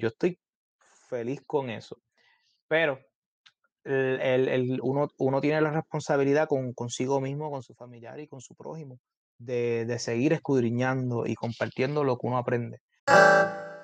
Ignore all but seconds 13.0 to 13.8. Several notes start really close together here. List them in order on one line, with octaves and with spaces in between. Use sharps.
C#4 E3 G3 A3